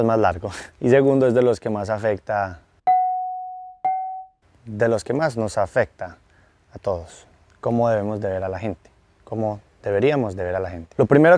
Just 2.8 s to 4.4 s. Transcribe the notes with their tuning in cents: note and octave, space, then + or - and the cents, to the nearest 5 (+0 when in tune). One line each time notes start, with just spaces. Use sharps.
F#5 -5
F#5 +35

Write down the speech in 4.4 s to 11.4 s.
de los que más nos afecta a todos cómo debemos de ver a la gente, cómo deberíamos de ver a la gente. Lo primero